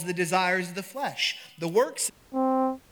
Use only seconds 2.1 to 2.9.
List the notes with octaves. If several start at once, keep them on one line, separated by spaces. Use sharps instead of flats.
C4